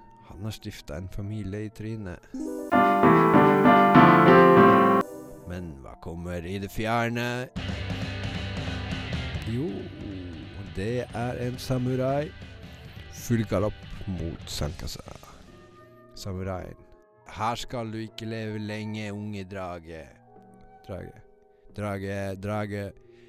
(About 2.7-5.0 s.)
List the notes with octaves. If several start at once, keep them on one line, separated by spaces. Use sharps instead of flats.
G3 D4 F4
E3 A3 E4 G4
D3 G3 D4 G4
G3 D4 F4
D3 F3 A3 E4
F3 C4 G4
A2 G3 C4 F4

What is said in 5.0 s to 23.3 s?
Men hva kommer i det fjerne? Jo, det er en samurai. Full galopp mot sandkassa. Samuraien. Her skal du ikke leve lenge, unge drage. Drage. Drage, drage.